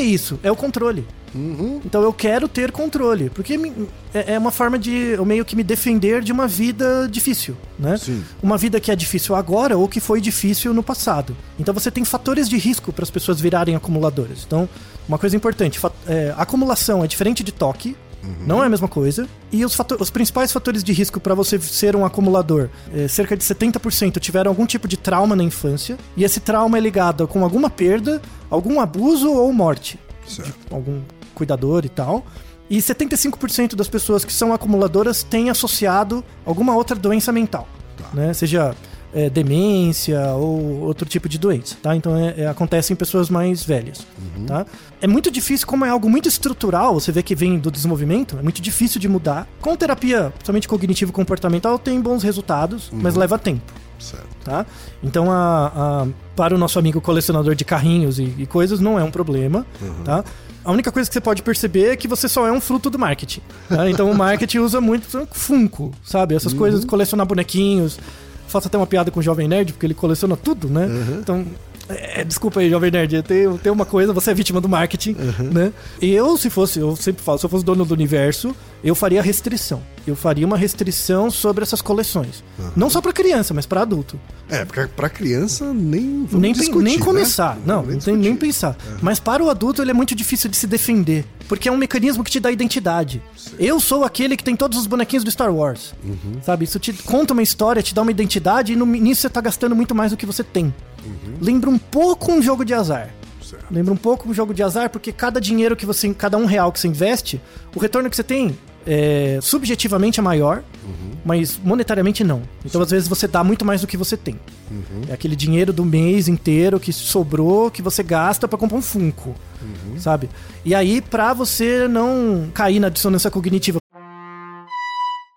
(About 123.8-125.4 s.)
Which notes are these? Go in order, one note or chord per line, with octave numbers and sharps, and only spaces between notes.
F3
B5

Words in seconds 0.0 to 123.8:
isso? É o controle. Então eu quero ter controle, porque é é uma forma de eu meio que me defender de uma vida difícil, né? Sim. Uma vida que é difícil agora ou que foi difícil no passado. Então você tem fatores de risco para as pessoas virarem acumuladoras. Então, uma coisa importante, é, acumulação é diferente de toque. Não é a mesma coisa. E os, fato- os principais fatores de risco para você ser um acumulador, é, cerca de 70% tiveram algum tipo de trauma na infância. E esse trauma é ligado com alguma perda, algum abuso ou morte Certo. algum cuidador e tal. E 75% das pessoas que são acumuladoras têm associado alguma outra doença mental, né? Seja é, demência ou outro tipo de doença, tá? Então é- é- acontece em pessoas mais velhas, tá? É muito difícil, como é algo muito estrutural, você vê que vem do desenvolvimento, é muito difícil de mudar. Com terapia, principalmente cognitivo-comportamental, tem bons resultados, mas leva tempo Certo. tá? Então, a, a- para o nosso amigo colecionador de carrinhos e, e coisas, não é um problema, tá? A única coisa que você pode perceber é que você só é um fruto do marketing. tá? Então, o marketing usa muito Funko, sabe? Essas coisas, colecionar bonequinhos. Faço até uma piada com o Jovem Nerd, porque ele coleciona tudo, né? Então, é, desculpa aí, Jovem Nerd, tem, tem uma coisa, você é vítima do marketing, né? Eu, se fosse, eu sempre falo, se eu fosse dono do universo, eu faria restrição. Eu faria uma restrição sobre essas coleções. Não só pra criança, mas pra adulto. É, pra, pra criança nem nem, discutir, nem né? começar. Não, não tem nem pensar. Mas para o adulto ele é muito difícil de se defender. Porque é um mecanismo que te dá identidade. Eu sou aquele que tem todos os bonequinhos do Star Wars. Uhum. Sabe? Isso te conta uma história, te dá uma identidade e no início você tá gastando muito mais do que você tem. Lembra um pouco um jogo de azar. Uhum. Certo. Lembra um pouco um jogo de azar, porque cada dinheiro que você. Cada um real que você investe, o retorno que você tem é, subjetivamente é maior, Uhum. mas monetariamente não. Então, às vezes, você dá muito mais do que você tem. Uhum. É aquele dinheiro do mês inteiro que sobrou, que você gasta pra comprar um Funko. Uhum. Sabe? E aí, pra você não cair na dissonância cognitiva,